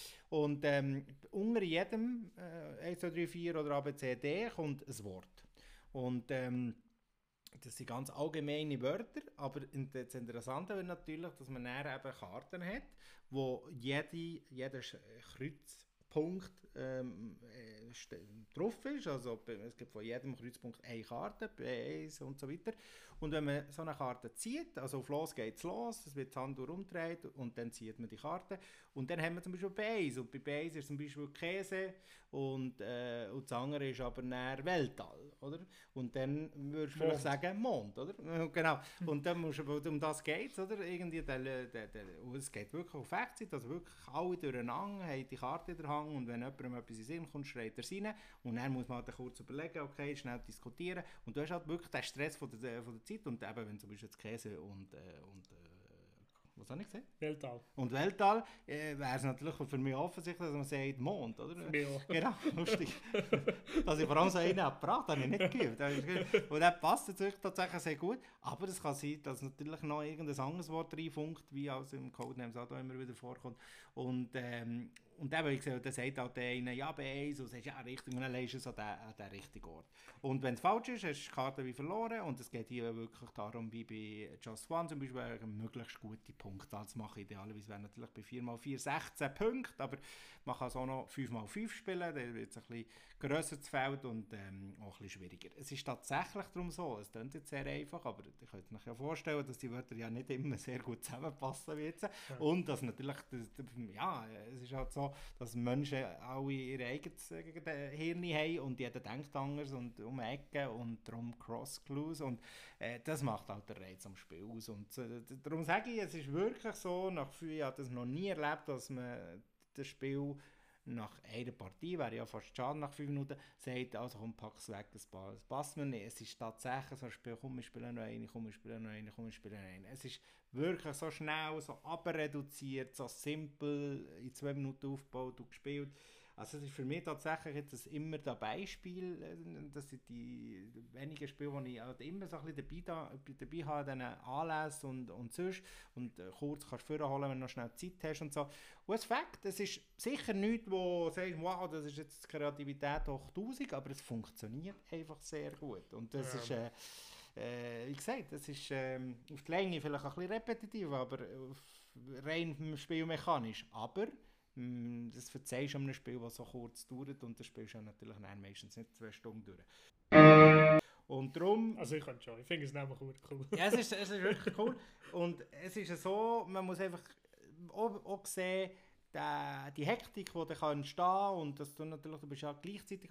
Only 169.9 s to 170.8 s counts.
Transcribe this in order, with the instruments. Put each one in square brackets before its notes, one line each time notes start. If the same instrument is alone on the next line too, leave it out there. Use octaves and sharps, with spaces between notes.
[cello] D#3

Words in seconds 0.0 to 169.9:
Und ähm, unter jedem äh, 1, 2, 3, 4 oder A, B, C, D kommt ein Wort. Und ähm, das sind ganz allgemeine Wörter, aber das Interessante wird natürlich, dass man dann eben Karten hat, wo jede, jeder Sch- Kreuzpunkt ähm, äh, drauf ist. Also be- es gibt von jedem Kreuzpunkt eine Karte, B1 und so weiter. Und wenn man so eine Karte zieht, also auf los geht es los, es wird die Hand umgedreht und dann zieht man die Karte. Und dann haben wir zum Beispiel B1 und bei B1 ist zum Beispiel Käse und, äh, und das andere ist aber näher Weltall, oder? Und dann würdest du vielleicht sagen Mond, oder? Genau. Und dann musst du, um das geht oder? Irgendwie der, der, der, es geht wirklich auf Echtzeit, also wirklich alle durcheinander haben die Karte in der Hand und wenn jemandem etwas in den Sinn kommt, schreit er rein und dann muss man halt kurz überlegen, okay, schnell diskutieren und du hast halt wirklich den Stress von der, von der Zeit und eben, wenn zum Beispiel jetzt Käse und, äh, und äh, was habe ich gesagt? Weltall. Und Weltall äh, wäre es natürlich für mich offensichtlich, dass man sagt Mond, oder? Für mich auch. Genau, lustig. dass ich vor allem so einen gebracht habe, ich nicht geübt. Und der passt natürlich tatsächlich sehr gut. Aber es kann sein, dass natürlich noch irgendein anderes Wort reinfunkt, wie aus im Codenames auch immer wieder vorkommt. Und, ähm, und eben, wie gesagt, dann sagt halt der eine, ja, B1, und sagst, ja, richtig, und dann legst du es an den, an den richtigen Ort. Und wenn es falsch ist, hast du die Karte wie verloren. Und es geht hier wirklich darum, wie bei Just One zum Beispiel, eine möglichst gute Punktzahl zu machen. Idealerweise wäre natürlich bei 4x4 16 Punkte, aber man kann es auch noch 5x5 spielen, dann wird es ein bisschen grösser das Feld und ähm, auch ein bisschen schwieriger. Es ist tatsächlich darum so, es klingt jetzt sehr einfach, aber ihr könnt euch ja vorstellen, dass die Wörter ja nicht immer sehr gut zusammenpassen wie jetzt. Und dass natürlich, das- ja, es ist halt so, dass Menschen alle ihr eigenes äh, Hirn haben und jeder denkt anders und um Ecken und darum Cross-Clues und äh, das macht halt den Reiz am Spiel aus. Und äh, darum sage ich, es ist wirklich so, nach fünf Jahren das noch nie erlebt, dass man das Spiel nach einer Partie, wäre ja fast schade nach fünf Minuten, sagt, also komm, pack's weg, es passt mir nicht. Es ist tatsächlich so Spiel, komm, wir spielen noch eine, komm, wir spielen noch eine, komm, wir spielen noch eine. Es ist wirklich so schnell, so abreduziert, so simpel, in zwei Minuten aufgebaut und gespielt. Also das ist für mich tatsächlich jetzt immer das Beispiel, äh, das sind die wenigen Spiele, die ich halt immer so ein bisschen dabei, da, dabei habe, diesen Anlässen und, und sonst. Und äh, kurz kannst du vorholen, wenn du noch schnell Zeit hast und so. Und es Fakt, es ist sicher nichts, wo sagst, wow, das ist jetzt Kreativität hoch 1000, aber es funktioniert einfach sehr gut. Und das ja. ist... Äh, äh, wie gesagt, das ist ähm, auf die Länge vielleicht ein bisschen repetitiv, aber rein spielmechanisch. Aber das verzeihst du einem Spiel, das so kurz dauert und das spielst du natürlich meistens nicht zwei Stunden durch.